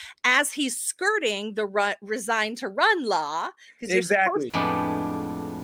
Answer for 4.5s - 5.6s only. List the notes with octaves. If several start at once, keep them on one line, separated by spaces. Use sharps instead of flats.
F2 A2 G#3 B3 D4 G4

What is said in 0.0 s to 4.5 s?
as he's skirting the run, resign to run law because exactly.